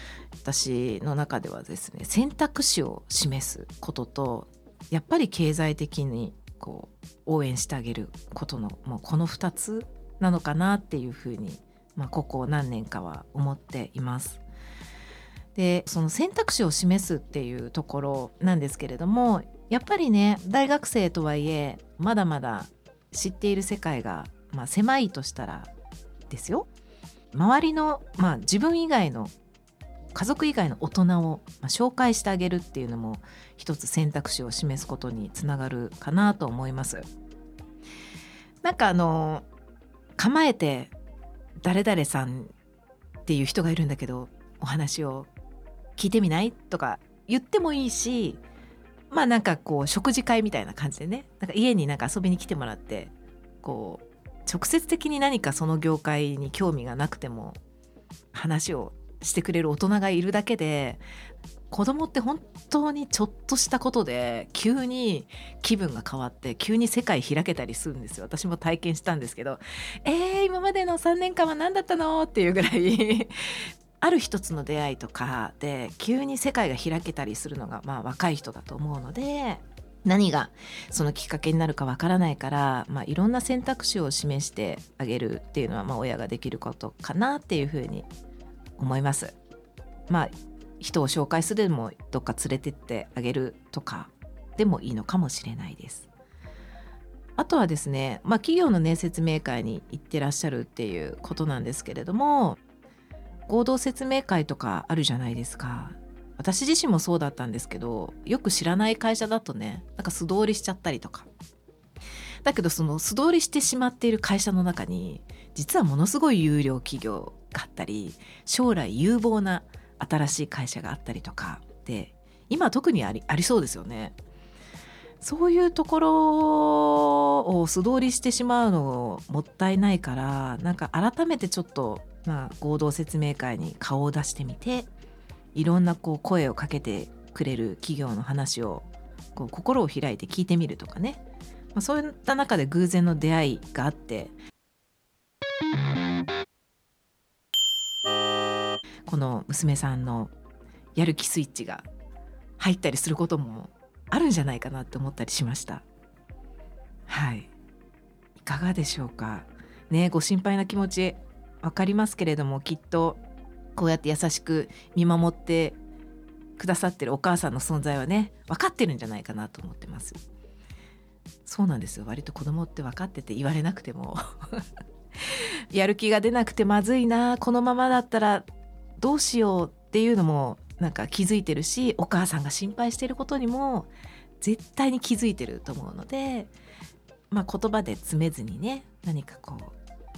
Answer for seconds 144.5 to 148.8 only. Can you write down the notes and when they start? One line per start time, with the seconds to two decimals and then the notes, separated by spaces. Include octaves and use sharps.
145.42 C#5
145.61 D#4
145.73 C#2
145.95 F3 C4
146.29 G4 F5
147.54 G7
148.05 G#2 G4 D#5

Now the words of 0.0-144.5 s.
私の中ではですね選択肢を示すことと やっぱり経済的にこう応援してあげることのもうこの2つ なのかなっていうふうに、まあ、ここ何年かは思っています。でその選択肢を示すっていうところなんですけれどもやっぱりね大学生とはいえまだまだ知っている世界が、まあ、狭いとしたらですよ周りの、まあ、自分以外の家族以外の大人を、ま紹介してあげるっていうのも一つ選択肢を示すことにつながるかなと思います。なんかあの構えて誰々さんっていう人がいるんだけどお話を聞いてみないとか言ってもいいしまあなんかこう食事会みたいな感じでねなんか家になんか遊びに来てもらってこう直接的に何かその業界に興味がなくても話をしてくれる大人がいるだけで子供って本当にちょっとしたことで急に気分が変わって急に世界開けたりするんですよ。私も体験したんですけど えー、今までの3年間は何だったのっていうぐらい ある一つの出会いとかで急に世界が開けたりするのがまあ若い人だと思うので何がそのきっかけになるかわからないから、まあ、いろんな選択肢を示してあげるっていうのは、まあ、親ができることかなっていうふうに思います。まあ人を紹介するでもどっか連れてってあげるとかでもいいのかもしれないです。あとはですね、まあ、企業のね説明会に行ってらっしゃるっていうことなんですけれども合同説明会とかあるじゃないですか私自身もそうだったんですけどよく知らない会社だとねなんか素通りしちゃったりとかだけどその素通りしてしまっている会社の中に実はものすごい有料企業があったり将来有望な新しい会社があったりとかで今特にありありそうですよね。そういうところを素通りしてしまうのもったいないからなんか改めてちょっと、まあ、合同説明会に顔を出してみていろんなこう声をかけてくれる企業の話をこう心を開いて聞いてみるとかね、まあ、そういった中で偶然の出会いがあって